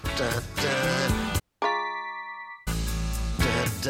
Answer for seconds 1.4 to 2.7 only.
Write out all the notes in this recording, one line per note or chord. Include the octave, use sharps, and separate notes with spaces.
G#3 F4 A#5 C#6 D6 A6 B6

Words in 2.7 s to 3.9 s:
da,